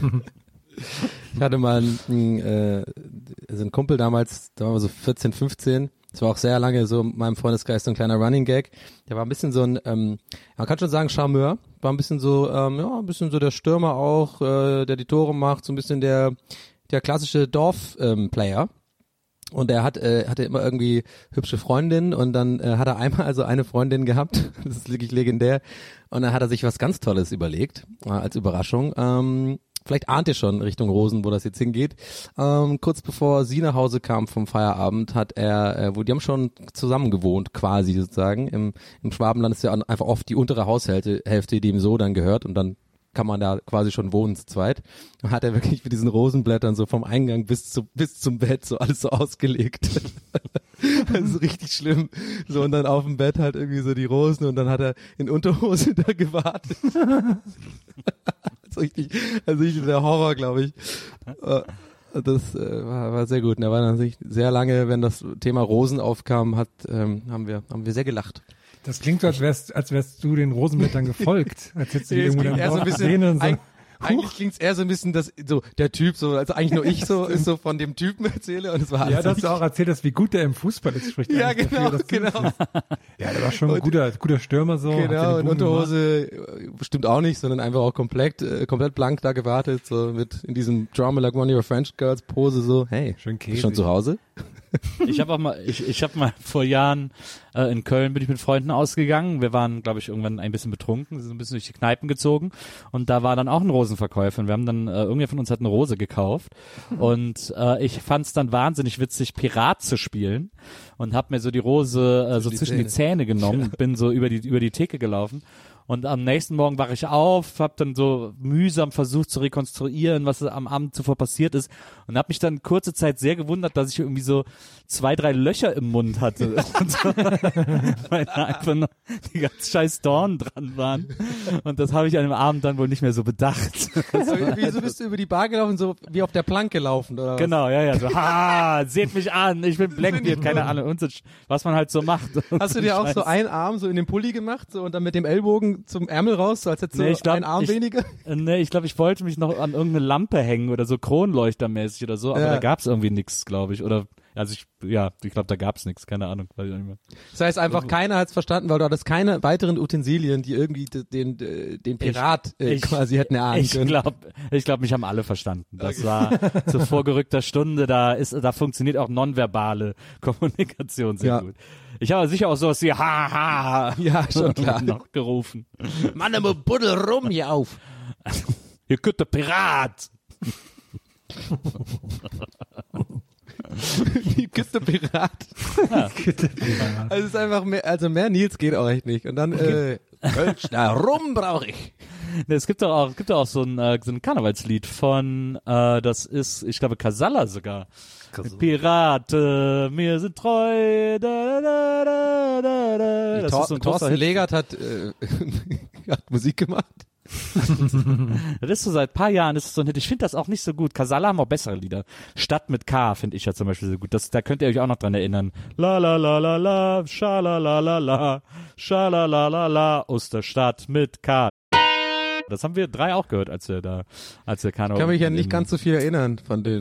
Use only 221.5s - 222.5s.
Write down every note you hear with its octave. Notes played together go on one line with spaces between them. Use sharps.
D#4 B4 A#5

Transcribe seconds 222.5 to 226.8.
Das haben wir drei auch gehört, als wir da, als wir Karneval. Kann mich ja nicht ganz so viel erinnern von